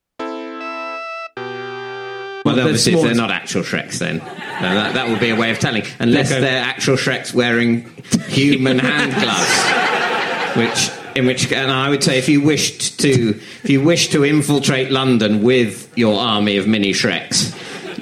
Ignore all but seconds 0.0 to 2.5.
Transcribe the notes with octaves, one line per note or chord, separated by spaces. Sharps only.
C4 E4 A4
E5
B2 G4